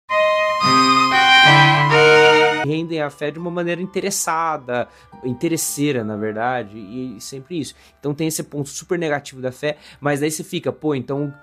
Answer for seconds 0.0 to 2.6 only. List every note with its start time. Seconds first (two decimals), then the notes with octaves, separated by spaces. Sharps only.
0.11 D#5 C6
0.61 C3 D#6
1.12 F#4 G5
1.44 D3 E4
1.90 D#4 A#4 F#5